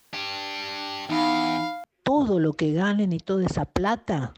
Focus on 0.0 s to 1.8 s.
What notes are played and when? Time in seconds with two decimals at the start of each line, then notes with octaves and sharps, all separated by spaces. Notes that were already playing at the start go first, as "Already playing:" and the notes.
0.13 D4 G4
1.09 E2 D#4 F5 B5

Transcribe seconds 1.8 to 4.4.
todo lo que ganen y toda esa plata,